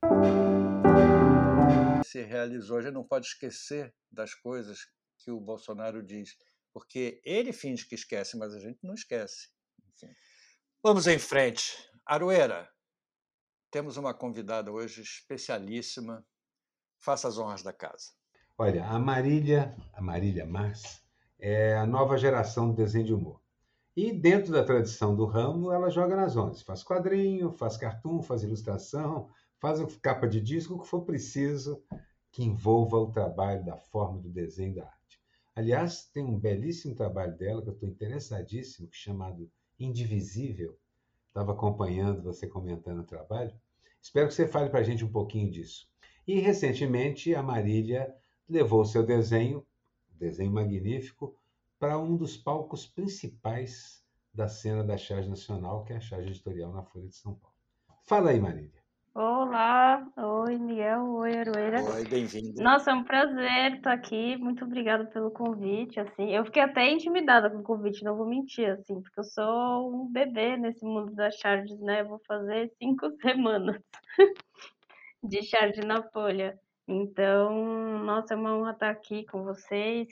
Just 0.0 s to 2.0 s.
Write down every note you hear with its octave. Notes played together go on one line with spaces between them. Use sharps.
E4
G2 D4 G4
G2
E2 D4 G4
C3
D3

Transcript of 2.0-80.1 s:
se realizou. A gente não pode esquecer das coisas que o Bolsonaro diz, porque ele finge que esquece, mas a gente não esquece. Enfim. Vamos em frente. Aroeira, temos uma convidada hoje especialíssima. Faça as honras da casa. Olha, a Marília, a Marília Mars, é a nova geração do desenho de humor. E dentro da tradição do ramo, ela joga nas ondas. Faz quadrinho, faz cartoon, faz ilustração, faz capa de disco, o que for preciso que envolva o trabalho da forma do desenho da arte. Aliás, tem um belíssimo trabalho dela que eu estou interessadíssimo, chamado Indivisível. Estava acompanhando você comentando o trabalho. Espero que você fale para a gente um pouquinho disso. E recentemente a Marília levou seu desenho desenho magnífico, para um dos palcos principais da cena da charge nacional, que é a charge editorial na Folha de São Paulo. Fala aí, Marília. Olá, oi Miguel, oi Aroeira. Oi, bem-vindo. Nossa, é um prazer estar aqui. Muito obrigada pelo convite. Assim, eu fiquei até intimidada com o convite, não vou mentir, assim, porque eu sou um bebê nesse mundo das charges, né? Eu vou fazer cinco semanas de charge na folha. Então, nossa, é uma honra estar aqui com vocês,